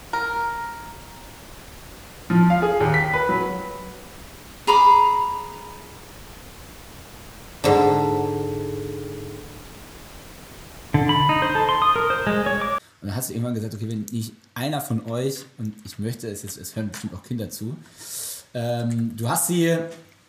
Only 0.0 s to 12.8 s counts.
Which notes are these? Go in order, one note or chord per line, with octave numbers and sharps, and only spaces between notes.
A#4
F3
F5
G#4
D#2
B6
B4
F#3
G#4 A#5 B5 D6
G#2 D3
D3
B5
D#4
C5
A4
C6
D#6
A#4
C5
G#3
C#5
D6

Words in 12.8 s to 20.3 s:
Und dann hast du irgendwann gesagt, okay, wenn nicht einer von euch, und ich möchte, es, jetzt, es hören bestimmt auch Kinder zu, ähm, du hast sie